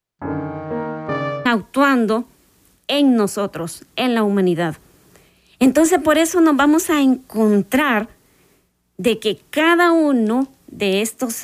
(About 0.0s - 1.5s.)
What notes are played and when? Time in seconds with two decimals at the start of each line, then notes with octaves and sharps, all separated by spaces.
0.22 F#2 D3 D#3
0.71 A#3
1.08 C#3 D5